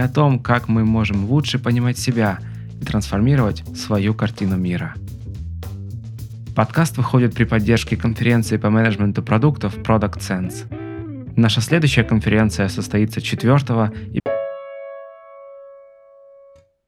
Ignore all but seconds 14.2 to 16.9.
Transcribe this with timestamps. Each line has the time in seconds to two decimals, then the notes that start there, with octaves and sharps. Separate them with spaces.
14.26 C#5 E5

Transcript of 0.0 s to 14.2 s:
о том, как мы можем лучше понимать себя и трансформировать свою картину мира. Подкаст выходит при поддержке конференции по менеджменту продуктов Product Sense. Наша следующая конференция состоится 4 и